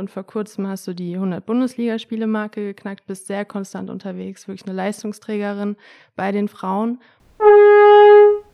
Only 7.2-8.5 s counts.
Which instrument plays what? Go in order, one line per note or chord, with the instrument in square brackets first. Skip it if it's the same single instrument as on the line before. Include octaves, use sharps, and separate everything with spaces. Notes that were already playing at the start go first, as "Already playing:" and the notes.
[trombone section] G#4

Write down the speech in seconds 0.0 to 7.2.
Und vor kurzem hast du die 100 Bundesligaspiele-Marke geknackt, bist sehr konstant unterwegs, wirklich eine Leistungsträgerin bei den Frauen.